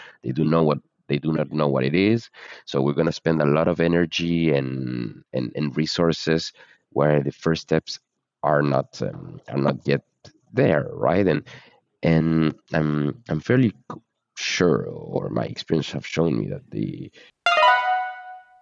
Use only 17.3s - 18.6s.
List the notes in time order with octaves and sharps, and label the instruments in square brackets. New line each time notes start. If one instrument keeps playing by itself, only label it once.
[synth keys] F5
D#6
D#5
B5
F#5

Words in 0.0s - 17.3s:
they do know what they do not know what it is. So we're going to spend a lot of energy and, and, and resources where the first steps are not um, are not yet there, right? And and I'm I'm fairly sure, or my experience have shown me that the